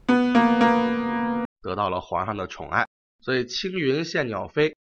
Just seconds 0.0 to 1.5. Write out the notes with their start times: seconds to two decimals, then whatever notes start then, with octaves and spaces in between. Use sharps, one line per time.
0.09 B3
0.35 A#3
0.61 A#3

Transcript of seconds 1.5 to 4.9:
得到了皇上的宠爱。所以青云羡鸟飞，